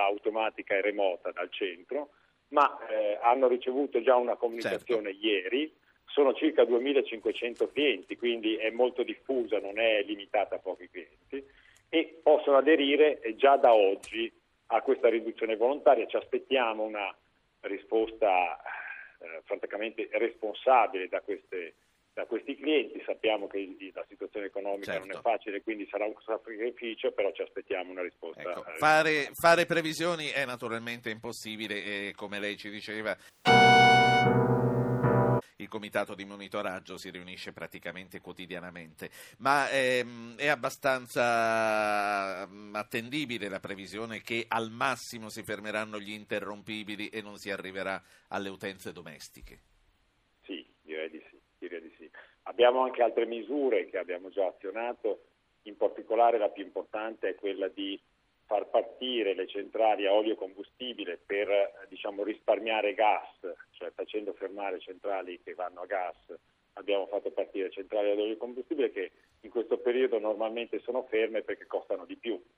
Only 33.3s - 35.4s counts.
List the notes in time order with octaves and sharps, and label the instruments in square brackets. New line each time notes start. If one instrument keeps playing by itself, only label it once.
[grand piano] C2 B2 G3 A#3 [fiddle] F#5
[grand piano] C2 B2 G3 A#3
C2 B2 G3 A#3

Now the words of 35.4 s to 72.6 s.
il comitato di monitoraggio si riunisce praticamente quotidianamente, ma ehm, è abbastanza mm, attendibile la previsione che al massimo si fermeranno gli interrompibili e non si arriverà alle utenze domestiche? Sì, direi di sì. Direi di sì. Abbiamo anche altre misure che abbiamo già azionato, in particolare la più importante è quella di far partire le centrali a olio combustibile per diciamo, risparmiare gas, cioè facendo fermare centrali che vanno a gas. Abbiamo fatto partire centrali ad olio combustibile che in questo periodo normalmente sono ferme perché costano di più.